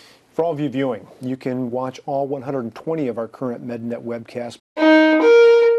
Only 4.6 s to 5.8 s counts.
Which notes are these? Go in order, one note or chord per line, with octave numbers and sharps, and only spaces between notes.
D#4
A#4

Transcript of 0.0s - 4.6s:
For all of you viewing, you can watch all 120 of our current MedNet webcasts